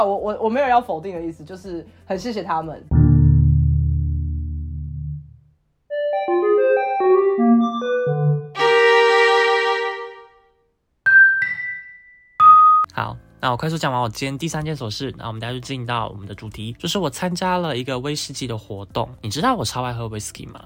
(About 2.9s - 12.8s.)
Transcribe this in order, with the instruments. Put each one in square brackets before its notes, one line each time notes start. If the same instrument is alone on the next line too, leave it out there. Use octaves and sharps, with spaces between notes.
[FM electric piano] D#2 A#2 D3
[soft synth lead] D5
G5
F4
G#4
C5
G5
F#4
G4
A#3
D6
B4
D3
[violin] G4 A#4
[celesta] G6
B6
D#6